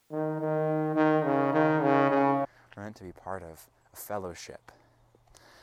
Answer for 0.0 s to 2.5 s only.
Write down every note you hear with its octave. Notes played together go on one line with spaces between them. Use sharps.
D#3
D#3
D#3
C#3
D#3
C#3
C#3